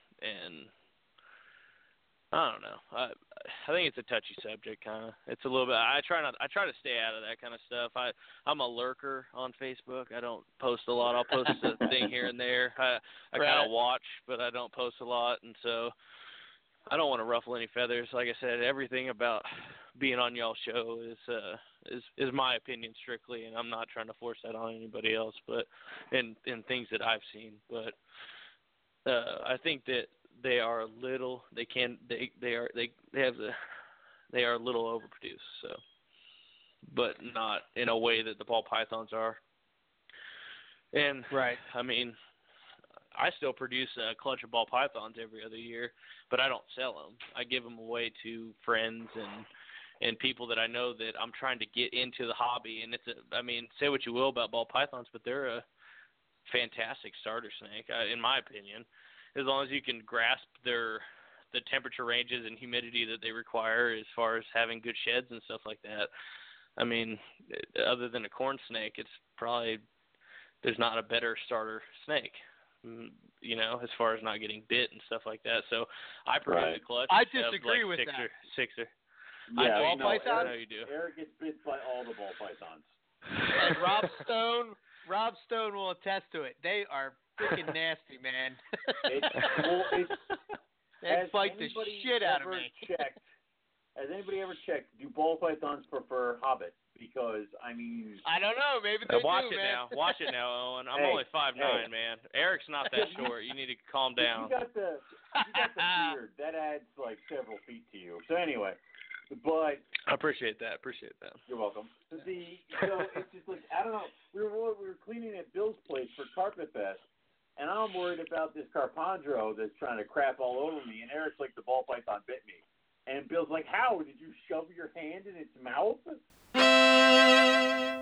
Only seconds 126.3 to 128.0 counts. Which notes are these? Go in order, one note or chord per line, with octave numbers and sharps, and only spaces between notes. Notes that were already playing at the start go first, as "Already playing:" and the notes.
C4 E5